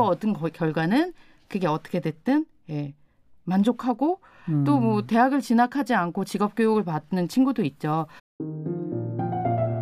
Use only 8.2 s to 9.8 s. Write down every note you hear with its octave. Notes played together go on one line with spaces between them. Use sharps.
D#3
F3
A#2
F3 G5
F#5
A#2 F5
E5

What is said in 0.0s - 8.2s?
어떤 결과는 그게 어떻게 됐든 예, 만족하고 음. 또뭐 대학을 진학하지 않고 직업 교육을 받는 친구도 있죠.